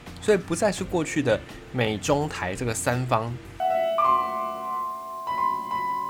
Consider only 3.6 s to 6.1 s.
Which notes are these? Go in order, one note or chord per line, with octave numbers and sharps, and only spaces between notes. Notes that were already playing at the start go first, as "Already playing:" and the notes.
Already playing: E5 F#5
E5
D6
C6
B5
C6
B5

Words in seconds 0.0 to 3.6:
所以不再是过去的美中台这个三方